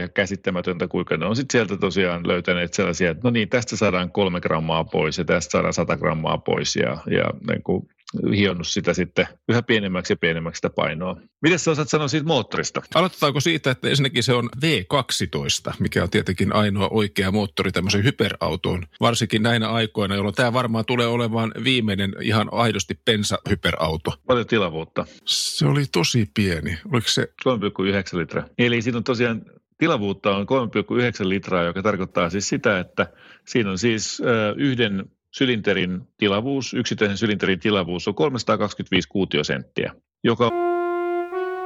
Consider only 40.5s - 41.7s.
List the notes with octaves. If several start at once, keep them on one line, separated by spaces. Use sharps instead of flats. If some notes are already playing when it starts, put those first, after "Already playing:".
Already playing: F4
F#4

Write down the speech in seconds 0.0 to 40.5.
ihan käsittämätöntä, kuinka ne on sitten sieltä tosiaan löytäneet sellaisia, että no niin, tästä saadaan kolme grammaa pois ja tästä saadaan sata grammaa pois ja, ja niin kuin hionnut sitä sitten yhä pienemmäksi ja pienemmäksi sitä painoa. Miten sä osaat sanoa siitä moottorista? Aloitetaanko siitä, että ensinnäkin se on V12, mikä on tietenkin ainoa oikea moottori tämmöisen hyperautoon, varsinkin näinä aikoina, jolloin tämä varmaan tulee olemaan viimeinen ihan aidosti pensa-hyperauto. Paljon tilavuutta? Se oli tosi pieni. Oliko se? 3,9 litraa. Eli siinä on tosiaan tilavuutta on 3,9 litraa, joka tarkoittaa siis sitä, että siinä on siis yhden sylinterin tilavuus, yksittäisen sylinterin tilavuus on 325 kuutiosenttiä, joka